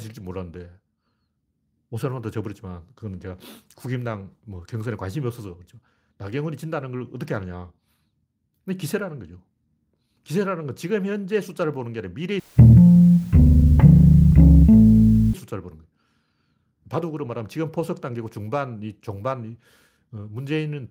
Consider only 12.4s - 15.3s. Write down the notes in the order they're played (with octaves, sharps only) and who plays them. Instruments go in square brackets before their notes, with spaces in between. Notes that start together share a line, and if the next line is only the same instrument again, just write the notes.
[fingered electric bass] D#2 A#2 A3
F3
F1 D2 B3
D1 D3 F3
C#2 E3 C#4
A1 A3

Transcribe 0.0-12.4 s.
질지 몰랐는데 오세훈한테 져버렸지만 그거는 제가 국임당 뭐 경선에 관심이 없어서 그렇죠. 나경원이 진다는 걸 어떻게 아느냐. 근데 기세라는 거죠. 기세라는 건 지금 현재 숫자를 보는 게 아니라 미래의